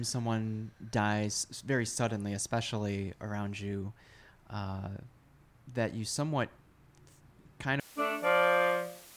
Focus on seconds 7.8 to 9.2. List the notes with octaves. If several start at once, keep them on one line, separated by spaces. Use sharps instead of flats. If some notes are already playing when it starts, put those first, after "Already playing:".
A3 D4
F3 D5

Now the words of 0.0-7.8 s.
someone dies very suddenly, especially around you, uh, that you somewhat kind